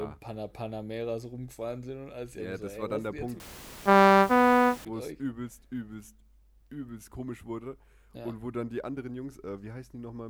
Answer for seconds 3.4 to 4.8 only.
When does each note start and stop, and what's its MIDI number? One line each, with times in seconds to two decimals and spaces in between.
3.87 4.23 55
4.30 4.70 59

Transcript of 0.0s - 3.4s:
ihren Pana Panameras rumgefahren sind und als Ja, so, das ey, war dann der Punkt,